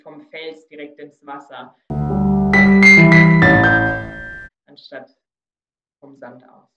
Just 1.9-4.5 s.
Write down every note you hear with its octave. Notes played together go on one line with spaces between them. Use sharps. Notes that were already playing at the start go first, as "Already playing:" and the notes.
Already playing: D2
G3
G3 B6
C7
E3
B6
A1 A6
G6